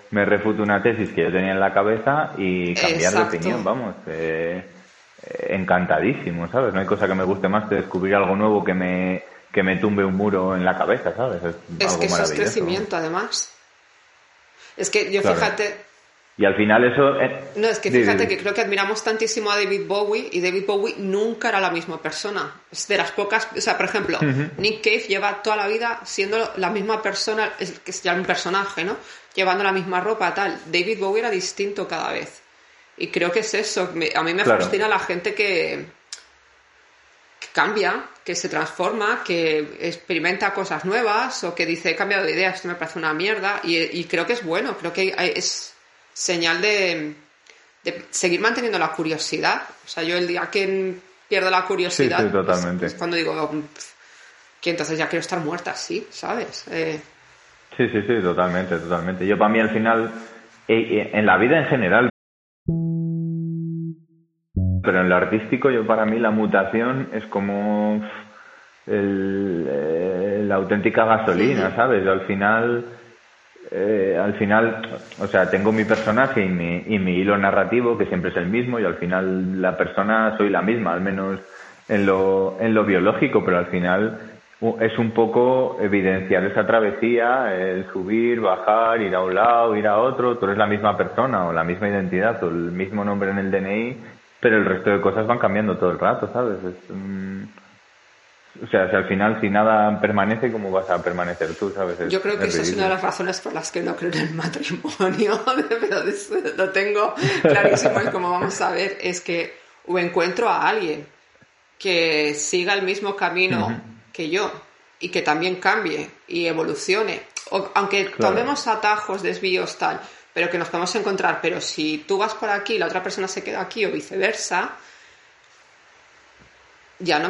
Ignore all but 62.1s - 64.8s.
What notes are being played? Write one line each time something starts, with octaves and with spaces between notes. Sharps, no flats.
E3
F#2